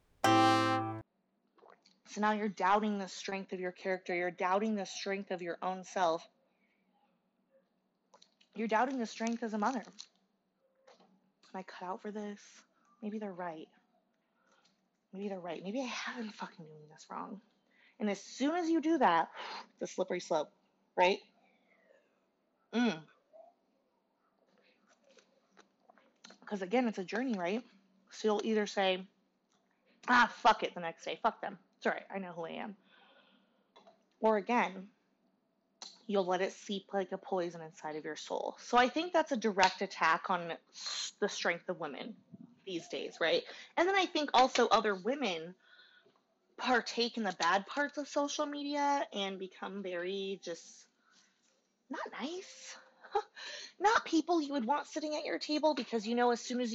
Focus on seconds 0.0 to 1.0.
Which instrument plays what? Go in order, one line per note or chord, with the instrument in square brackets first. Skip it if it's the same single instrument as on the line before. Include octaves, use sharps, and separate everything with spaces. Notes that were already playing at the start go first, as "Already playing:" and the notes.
[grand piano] A2 [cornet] C4 [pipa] G4